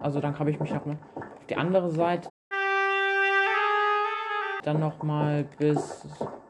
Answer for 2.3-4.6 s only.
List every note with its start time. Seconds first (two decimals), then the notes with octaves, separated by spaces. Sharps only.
2.52 G4
3.47 A4
3.54 G#4
4.04 A4
4.16 A4
4.29 G#4
4.42 G4